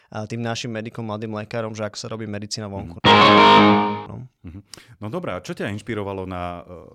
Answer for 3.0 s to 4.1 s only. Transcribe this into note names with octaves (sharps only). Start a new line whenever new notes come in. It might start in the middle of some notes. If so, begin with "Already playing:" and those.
G#2 G#3 A#4
C#5
A#4